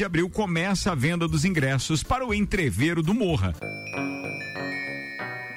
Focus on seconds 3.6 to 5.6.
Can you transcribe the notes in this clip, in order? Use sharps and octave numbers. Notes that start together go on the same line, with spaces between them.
G#1 D7
D#7
F#2 C#3 D7
G#1 D7
A6
F#2 C#3 A#6
C#7
C#2
B2 G3 B3 D#4